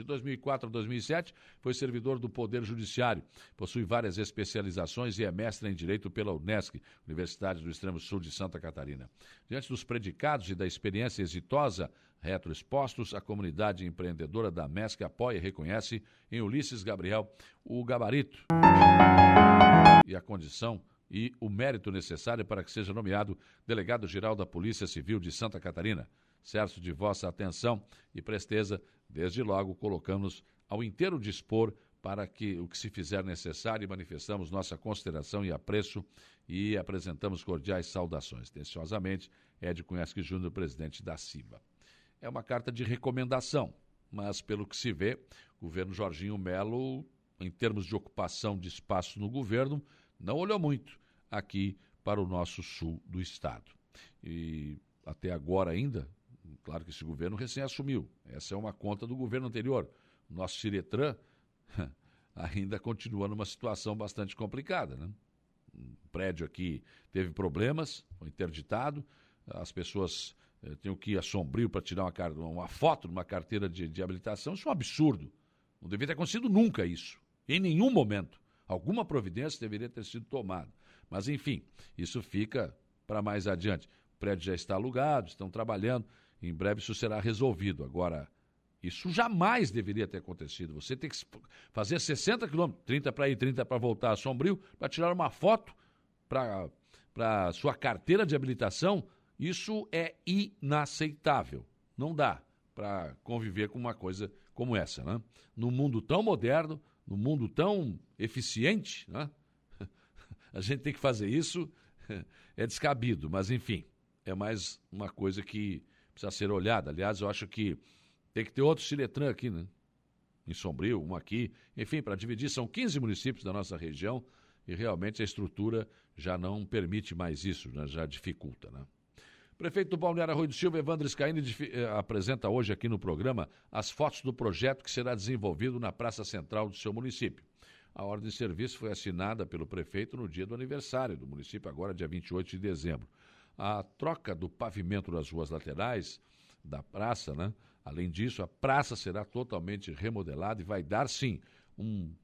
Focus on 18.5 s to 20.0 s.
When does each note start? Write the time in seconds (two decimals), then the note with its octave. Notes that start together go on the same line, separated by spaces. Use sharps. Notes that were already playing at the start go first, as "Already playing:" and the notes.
Already playing: E3
18.63 F#2 A5
18.81 G#5
19.00 F#2 F#5
19.18 G#5
19.36 G#3 F#5
19.61 F#5
19.73 E3
19.85 G#5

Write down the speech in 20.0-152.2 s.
e a condição e o mérito necessário para que seja nomeado delegado-geral da Polícia Civil de Santa Catarina. Certo de vossa atenção e presteza, desde logo colocamos ao inteiro dispor para que o que se fizer necessário manifestamos nossa consideração e apreço e apresentamos cordiais saudações. Atenciosamente, Ed Cunhasque Júnior, presidente da CIVA. É uma carta de recomendação, mas pelo que se vê, o governo Jorginho Melo, em termos de ocupação de espaço no governo, não olhou muito aqui para o nosso sul do estado. E até agora ainda, claro que esse governo recém assumiu. Essa é uma conta do governo anterior. Nosso Ciretran ainda continua numa situação bastante complicada, né? O prédio aqui teve problemas, foi interditado, as pessoas eh, tinham que ir a Sombrio para tirar uma, uma foto uma carteira de, de habilitação. Isso é um absurdo. Não deveria ter acontecido nunca isso, em nenhum momento. Alguma providência deveria ter sido tomada. Mas, enfim, isso fica para mais adiante. O prédio já está alugado, estão trabalhando, em breve isso será resolvido. Agora, isso jamais deveria ter acontecido. Você tem que fazer 60 quilômetros, 30 para ir, 30 para voltar a Sombrio, para tirar uma foto para sua carteira de habilitação. Isso é inaceitável. Não dá para conviver com uma coisa como essa. Né? No mundo tão moderno, no mundo tão eficiente, né? a gente tem que fazer isso, é descabido, mas enfim, é mais uma coisa que precisa ser olhada. Aliás, eu acho que tem que ter outro Ciretran aqui, né? Em Sombrio, um aqui, enfim, para dividir, são 15 municípios da nossa região e realmente a estrutura já não permite mais isso, né? já dificulta, né? Prefeito do Balneário Arroio do Silva, Evandro Scaini, eh, apresenta hoje aqui no programa as fotos do projeto que será desenvolvido na Praça Central do seu município. A ordem de serviço foi assinada pelo prefeito no dia do aniversário do município, agora dia 28 de dezembro. A troca do pavimento das ruas laterais da praça, né? Além disso, a praça será totalmente remodelada e vai dar, sim, um